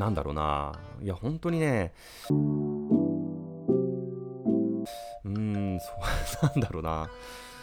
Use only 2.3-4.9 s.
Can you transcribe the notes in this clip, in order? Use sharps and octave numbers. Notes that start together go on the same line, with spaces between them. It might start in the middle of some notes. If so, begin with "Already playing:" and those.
Already playing: D2 D3 A3 D4 F#4
G2 E3 B3 D4 G4
C3 F#3 C4 G4
A2 G3 C4